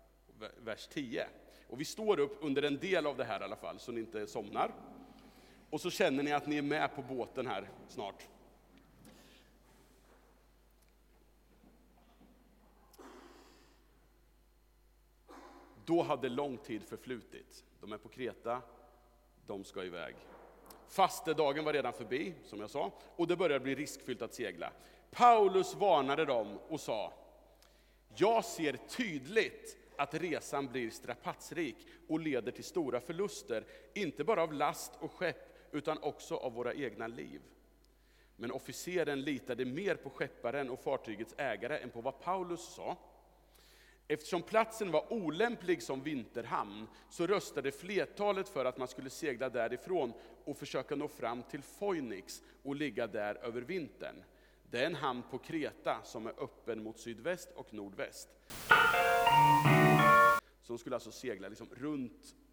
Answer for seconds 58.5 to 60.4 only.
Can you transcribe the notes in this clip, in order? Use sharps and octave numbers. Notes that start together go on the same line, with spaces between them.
A4 A#4 A5 D#6 F#6
A#4 C5 C#5 F5
D3 A#5
D3 D#3 A3 F#4 G#4
A#4 D5 C#6